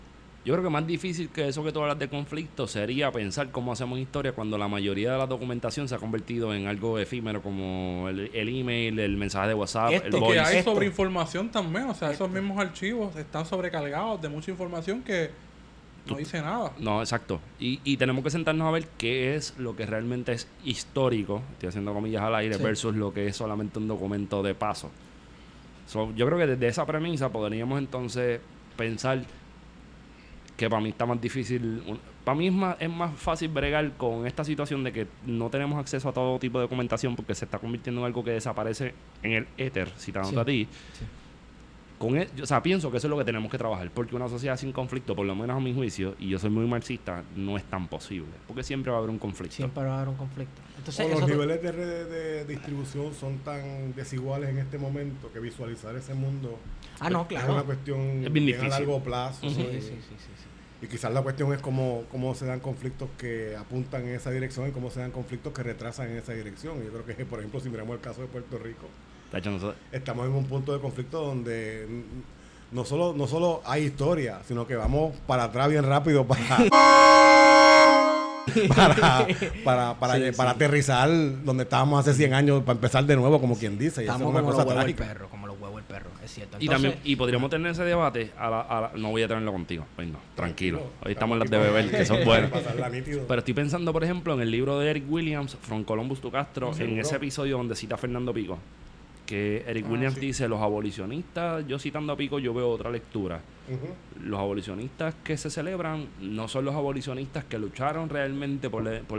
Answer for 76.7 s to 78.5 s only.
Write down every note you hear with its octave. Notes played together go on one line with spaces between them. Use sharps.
C#4 D#4 C6 C#6